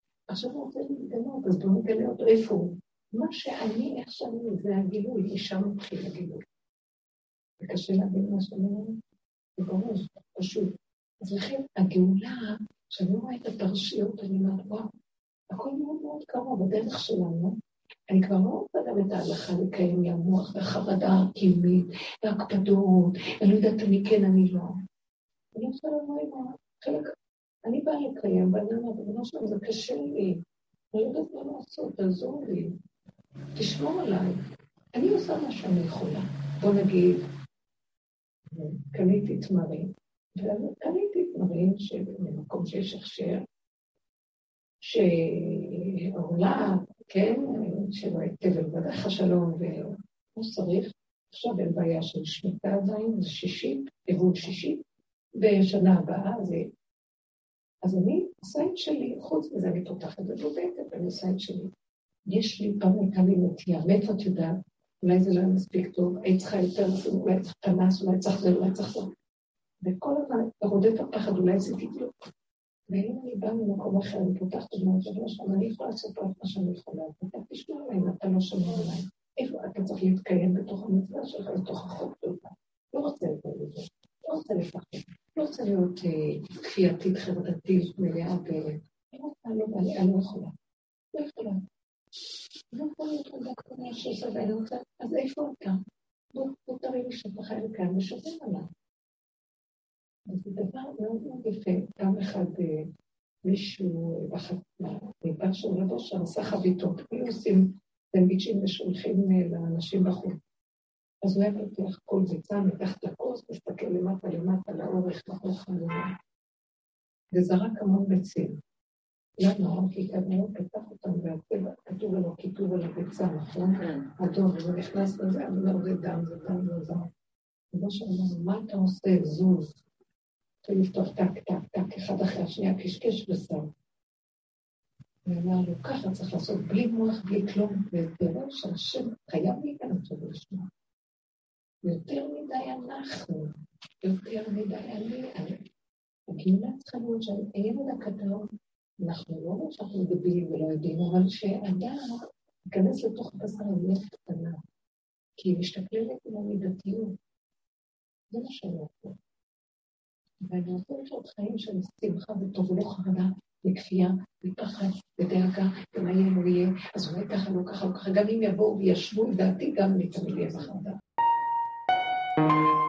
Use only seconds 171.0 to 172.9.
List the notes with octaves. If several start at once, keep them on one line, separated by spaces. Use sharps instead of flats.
A#5
F#5
D#3
C6